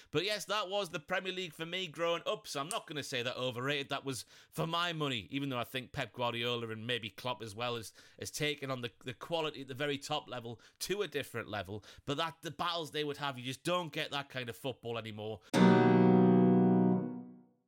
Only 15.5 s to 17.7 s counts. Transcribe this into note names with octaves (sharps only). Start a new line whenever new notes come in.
B2 D#3 F#3 A#3 B3 G4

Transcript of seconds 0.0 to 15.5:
But yes, that was the Premier League for me growing up, so I'm not going to say that overrated. That was for my money, even though I think Pep Guardiola and maybe Klopp as well has, has taken on the, the quality at the very top level to a different level. But that the battles they would have, you just don't get that kind of football anymore.